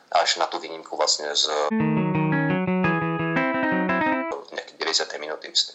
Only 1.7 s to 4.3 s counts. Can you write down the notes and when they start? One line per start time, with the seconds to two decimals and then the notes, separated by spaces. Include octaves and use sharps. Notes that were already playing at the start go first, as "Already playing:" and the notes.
Already playing: A3
1.80 D#3
1.97 F#3
2.15 D#3
2.32 C#4
2.50 F#3
2.67 F#3
2.84 E3 G#4
3.02 E3
3.19 E3
3.36 C4 E4
3.54 C4
3.63 D#4
3.72 F#3
3.89 C4 E4
4.01 D#4
4.06 C4
4.12 E4